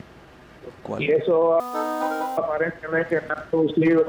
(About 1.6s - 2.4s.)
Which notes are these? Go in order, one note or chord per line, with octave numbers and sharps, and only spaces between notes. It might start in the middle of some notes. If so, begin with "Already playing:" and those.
Already playing: B3
D#4 A4
C4 B4
A#4
B4